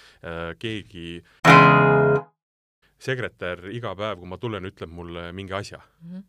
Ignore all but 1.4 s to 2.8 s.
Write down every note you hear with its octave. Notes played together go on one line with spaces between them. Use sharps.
E2 C#3 G#3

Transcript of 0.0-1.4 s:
Äh, keegi